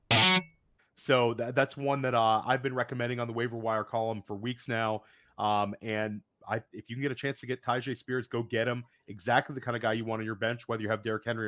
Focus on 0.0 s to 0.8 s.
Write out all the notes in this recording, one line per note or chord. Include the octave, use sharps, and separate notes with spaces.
A#2
A2
F#3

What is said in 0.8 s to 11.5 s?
So that, that's one that uh, I've been recommending on the waiver wire column for weeks now. Um, and I, if you can get a chance to get Tyjae Spears, go get him. Exactly the kind of guy you want on your bench, whether you have Derrick Henry